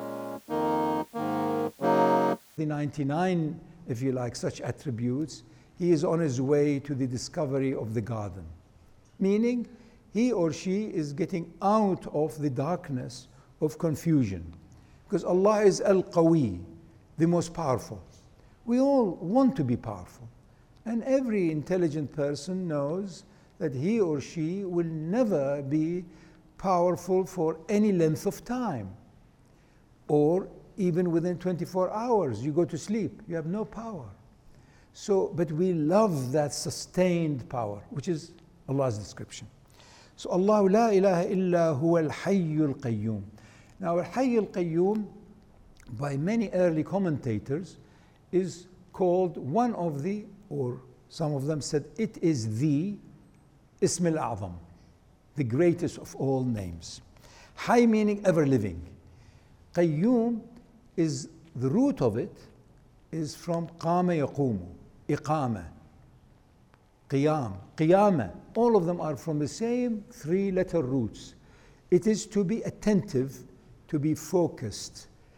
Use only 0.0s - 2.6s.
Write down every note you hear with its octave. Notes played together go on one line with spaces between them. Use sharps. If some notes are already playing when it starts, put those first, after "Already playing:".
Already playing: A#2 G#3 C#4
F2 D#3 A#3 D#4
G#2 D#3 A#3
C#3 F#3 A#3 D#4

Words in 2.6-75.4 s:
the 99, if you like, such attributes, he is on his way to the discovery of the garden meaning he or she is getting out of the darkness of confusion. Because Allah is Al Qawi, the most powerful. We all want to be powerful. And every intelligent person knows that he or she will never be powerful for any length of time. Or even within 24 hours, you go to sleep, you have no power. So, but we love that sustained power, which is Allah's description. So Allah la ilaha illa huwa al-hayyul qayyum. Now al-hayy al-qayyum by many early commentators is called one of the or some of them said it is the ism al-a'zam, the greatest of all names. Hayy meaning ever living. Qayyum is the root of it is from qama yaqumu, iqama, qiyam, qiyamah, all of them are from the same three letter roots. It is to be attentive, to be focused.